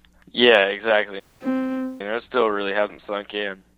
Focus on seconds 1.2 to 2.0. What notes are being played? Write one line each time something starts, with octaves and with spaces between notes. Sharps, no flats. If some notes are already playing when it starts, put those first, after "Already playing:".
C4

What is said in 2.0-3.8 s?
And it still really hasn't sunk in.